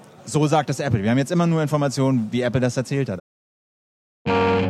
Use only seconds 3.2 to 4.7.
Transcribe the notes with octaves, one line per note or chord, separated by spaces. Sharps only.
G2 A#3 C#4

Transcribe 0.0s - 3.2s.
so sagt es Apple. Wir haben jetzt immer nur Informationen, wie Apple das erzählt hat.